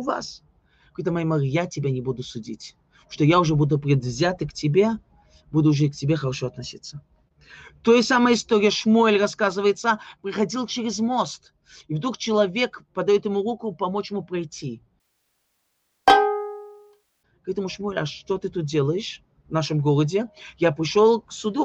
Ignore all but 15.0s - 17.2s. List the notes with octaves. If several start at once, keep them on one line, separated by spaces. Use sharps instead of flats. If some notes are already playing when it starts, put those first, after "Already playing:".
G#4 G5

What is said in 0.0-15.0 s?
вас. Говорит Амеймар, я тебя не буду судить, что я уже буду предвзятый к тебе, буду уже к тебе хорошо относиться. То и самая история Шмуэль рассказывается, приходил через мост, и вдруг человек подает ему руку помочь ему пройти.